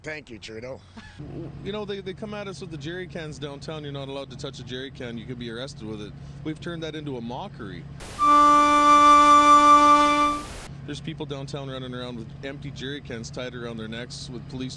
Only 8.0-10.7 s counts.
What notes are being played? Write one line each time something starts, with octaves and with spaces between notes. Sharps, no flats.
D4 D6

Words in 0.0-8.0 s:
Thank you, Trudeau. You know, they, they come at us with the jerry cans downtown. You're not allowed to touch a jerry can. You could be arrested with it. We've turned that into a mockery.